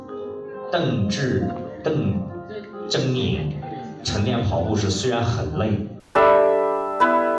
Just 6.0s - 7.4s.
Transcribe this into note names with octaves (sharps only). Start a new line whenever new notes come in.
G3 D4 A4 E5
B3 E4 B4